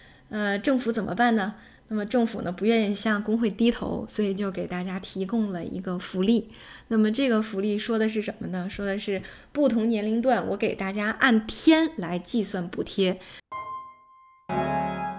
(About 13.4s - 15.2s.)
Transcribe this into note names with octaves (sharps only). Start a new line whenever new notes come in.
C6
D2 F#3 G#3 C4 G#5